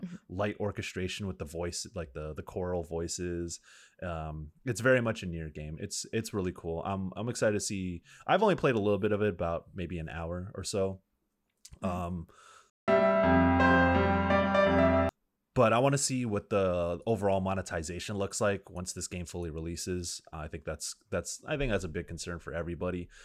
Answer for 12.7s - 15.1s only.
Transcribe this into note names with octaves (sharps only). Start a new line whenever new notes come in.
G3 E5
F2
F2 C5
G3
G3 D5
D5
F2
E5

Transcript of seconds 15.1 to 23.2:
but i want to see what the overall monetization looks like once this game fully releases uh, i think that's that's i think that's a big concern for everybody